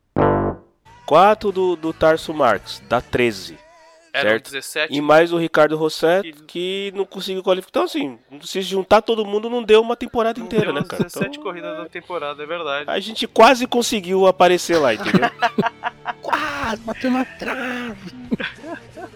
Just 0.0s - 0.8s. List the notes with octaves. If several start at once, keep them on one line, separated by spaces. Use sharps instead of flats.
G1 G2 D3